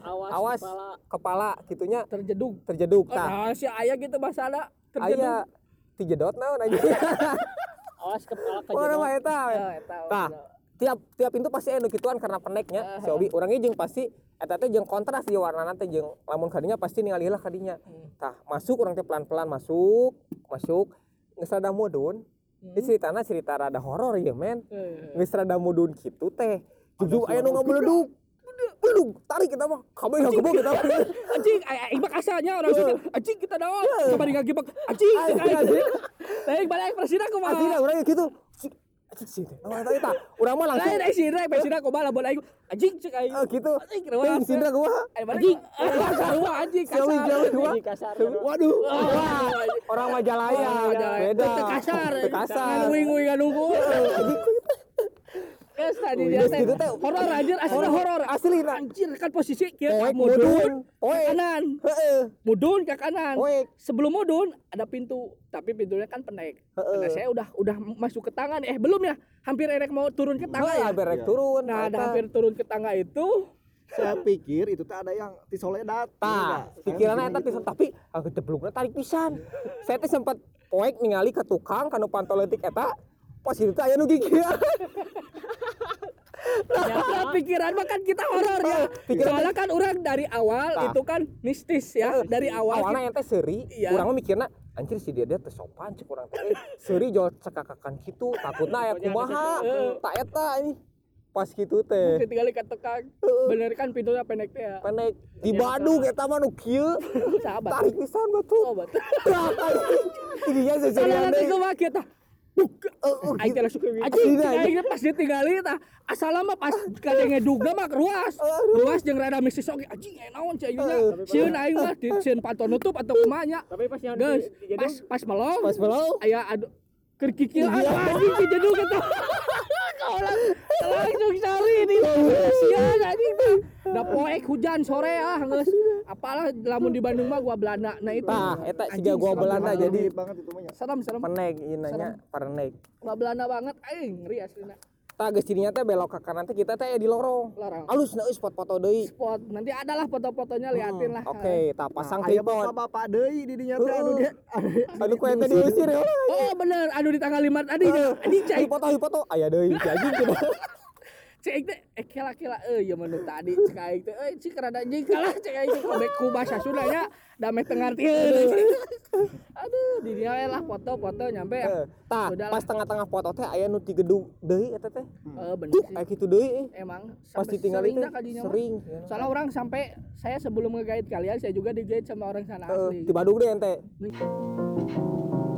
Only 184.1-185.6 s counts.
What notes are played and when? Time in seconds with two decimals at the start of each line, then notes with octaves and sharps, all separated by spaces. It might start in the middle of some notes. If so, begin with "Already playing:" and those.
Already playing: A#2
184.20 F3 A#3 F4 C5
184.39 A#2
184.58 F3 A#3 F4 C5
184.76 C2
184.95 C3 D#3 F#3
185.14 C2
185.32 C3 D#3 F#3